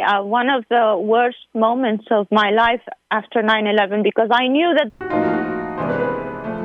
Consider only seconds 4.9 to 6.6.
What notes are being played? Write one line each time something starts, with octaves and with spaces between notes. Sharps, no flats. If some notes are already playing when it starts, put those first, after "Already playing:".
F#4
A2 F3 A#3 D#4 F4
F#4
F#4
C3 E3 G#3 B3 D4 C5
B4
B4
F3 A3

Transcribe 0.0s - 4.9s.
Uh, one of the worst moments of my life after 9/11 because I knew that